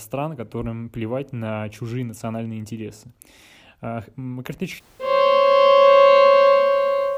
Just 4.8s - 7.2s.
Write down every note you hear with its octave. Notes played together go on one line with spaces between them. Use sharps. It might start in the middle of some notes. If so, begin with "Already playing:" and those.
C5 C#5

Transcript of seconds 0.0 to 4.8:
стран, которым плевать на чужие национальные интересы. Картыч